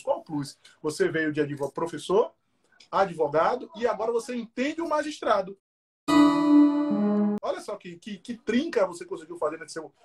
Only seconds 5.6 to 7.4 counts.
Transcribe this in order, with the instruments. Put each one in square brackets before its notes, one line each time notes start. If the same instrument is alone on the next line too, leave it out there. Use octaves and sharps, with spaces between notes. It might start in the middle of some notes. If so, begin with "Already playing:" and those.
[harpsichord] E3 B5 D#6 [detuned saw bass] D4
[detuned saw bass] G#3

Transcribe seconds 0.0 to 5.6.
Qual plus? Você veio de professor, advogado e agora você entende o magistrado.